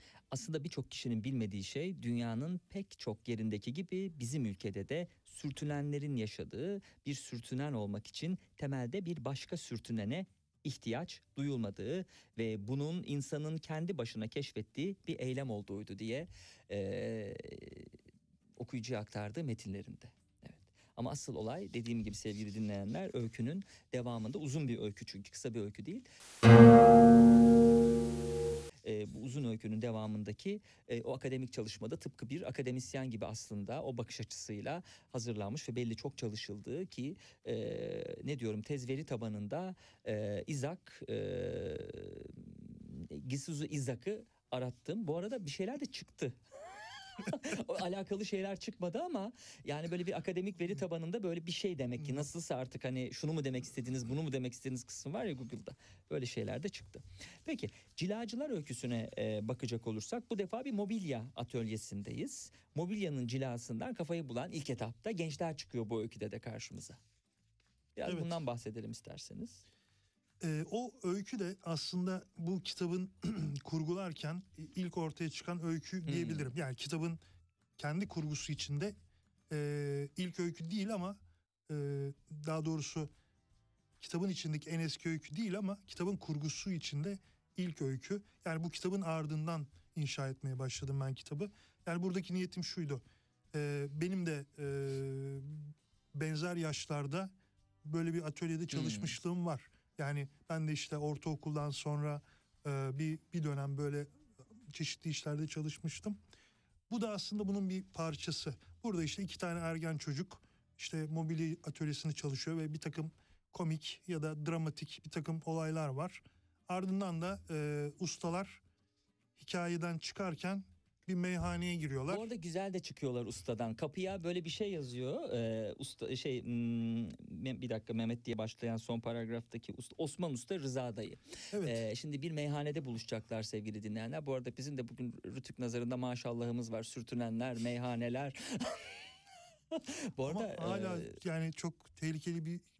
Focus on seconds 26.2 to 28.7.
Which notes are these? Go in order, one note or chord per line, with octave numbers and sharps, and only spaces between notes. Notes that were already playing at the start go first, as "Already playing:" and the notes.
D2 A#2 A#3